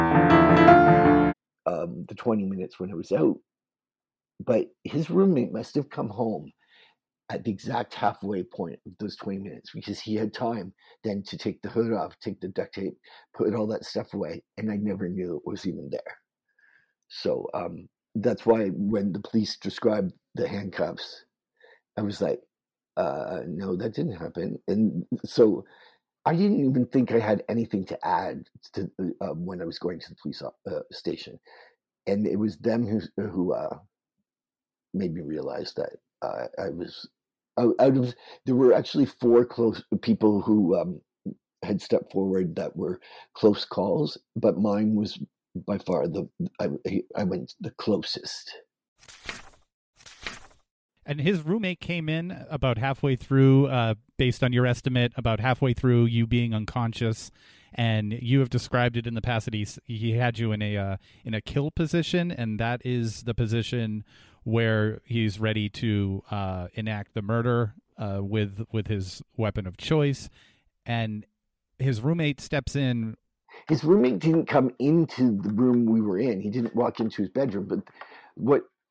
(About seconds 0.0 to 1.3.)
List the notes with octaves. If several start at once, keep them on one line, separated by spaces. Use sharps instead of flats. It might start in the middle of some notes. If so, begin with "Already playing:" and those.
Already playing: E2
D3 F3
E2 E4
D3 F3
E4
D2 F4
D3 F3
D2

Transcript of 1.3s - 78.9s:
um, the 20 minutes when I was out. But his roommate must have come home at the exact halfway point of those 20 minutes because he had time then to take the hood off, take the duct tape, put all that stuff away, and I never knew it was even there. So um, that's why when the police described the handcuffs, I was like, uh, no, that didn't happen. And so I didn't even think I had anything to add to uh, when I was going to the police uh, station, and it was them who who uh, made me realize that I was out, of. There were actually four close people who um, had stepped forward that were close calls, but mine was by far the I, I went the closest. And his roommate came in about halfway through, uh, based on your estimate, about halfway through you being unconscious, and you have described it in the past that he he had you in a uh, in a kill position, and that is the position where he's ready to uh, enact the murder uh, with with his weapon of choice, and his roommate steps in. His roommate didn't come into the room we were in. He didn't walk into his bedroom. But what